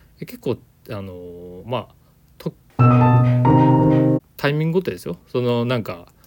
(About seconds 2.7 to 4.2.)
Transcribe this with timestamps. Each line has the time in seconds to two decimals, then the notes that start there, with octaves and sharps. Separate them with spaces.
2.79 B2 E6
2.91 D#6
3.01 A5
3.12 B2
3.45 C3 D#3 A#5
3.79 C3 D#3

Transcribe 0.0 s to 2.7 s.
結構あのまあと